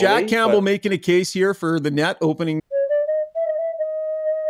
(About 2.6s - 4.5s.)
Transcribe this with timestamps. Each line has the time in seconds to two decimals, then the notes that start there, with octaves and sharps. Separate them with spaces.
2.71 C#5
2.89 D5
3.07 D#5
3.35 E5
3.47 D#5
3.57 E5
3.78 D#5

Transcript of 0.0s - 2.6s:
Jack Campbell making a case here for the net opening